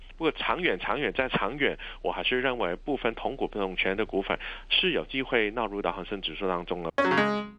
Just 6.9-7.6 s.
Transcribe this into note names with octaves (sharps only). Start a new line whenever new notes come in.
C#4
F#3
C#3
G#3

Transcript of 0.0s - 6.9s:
不过长远，长远再长远，我还是认为部分同股不同权的股份是有机会纳入到恒生指数当中的。